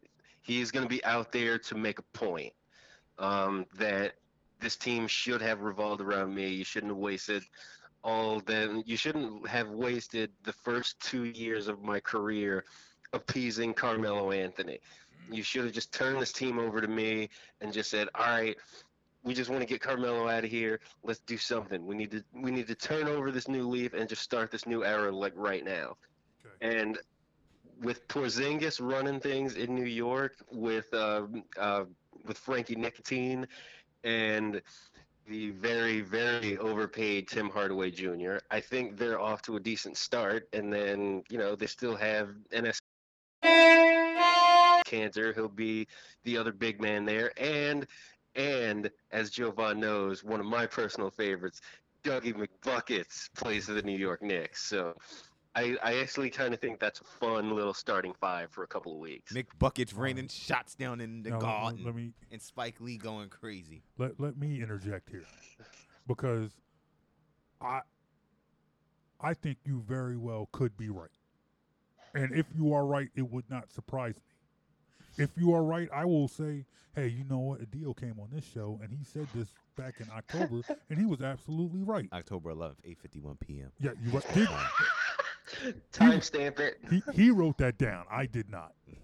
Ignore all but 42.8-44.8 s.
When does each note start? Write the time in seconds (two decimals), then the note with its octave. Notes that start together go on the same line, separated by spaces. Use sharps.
43.44 E4
44.17 F4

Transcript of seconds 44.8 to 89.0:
Kanter. He'll be the other big man there, and and as Jovan knows, one of my personal favorites, Dougie McBuckets plays for the New York Knicks. So. I, I actually kind of think that's a fun little starting five for a couple of weeks. Mick Buckets raining shots down in the Now, let- garden, let me and Spike Lee going crazy. let let me interject here because I I think you very well could be right. And if you are right, it would not surprise me. If you are right, I will say, hey, you know what? Adio came on this show and he said this back in October and he was absolutely right. October 11th, 8:51 p.m. Yeah, you right. Did, Timestamp it. he, he wrote that down. I did not.